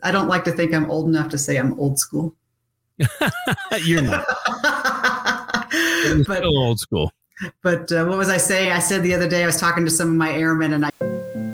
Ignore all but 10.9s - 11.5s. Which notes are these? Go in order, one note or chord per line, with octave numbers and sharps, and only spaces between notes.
A2 F#3 C5
A2